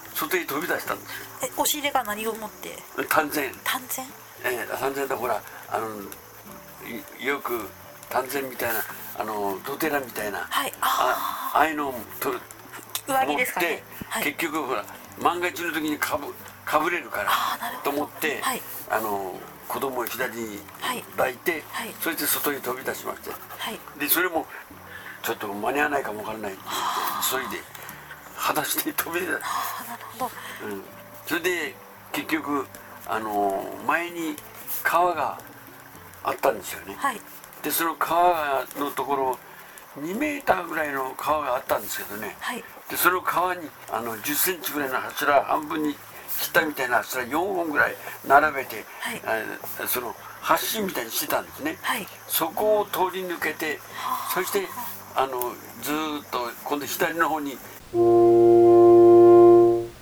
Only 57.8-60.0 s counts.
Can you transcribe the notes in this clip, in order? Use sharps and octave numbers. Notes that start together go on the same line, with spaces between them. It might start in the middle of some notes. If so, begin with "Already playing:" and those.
A#2 F4